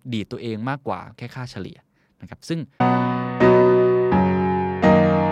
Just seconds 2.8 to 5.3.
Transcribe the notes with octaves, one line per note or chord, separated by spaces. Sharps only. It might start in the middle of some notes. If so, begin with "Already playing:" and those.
Already playing: B2 F#3 B3 F#5
B2 F#3 B3 D#5
F#2 C#3 F#3
F#2 D#3 A#3 D#5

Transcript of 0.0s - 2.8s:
ดีดตัวเองมากกว่าแค่ค่าเฉลี่ยนะครับซึ่ง